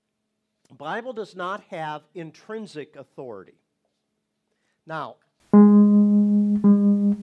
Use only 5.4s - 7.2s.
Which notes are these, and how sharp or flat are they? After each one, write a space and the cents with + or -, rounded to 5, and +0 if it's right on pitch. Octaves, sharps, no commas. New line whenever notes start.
G#3 -10
G#3 -40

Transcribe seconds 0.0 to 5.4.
Bible does not have intrinsic authority. Now,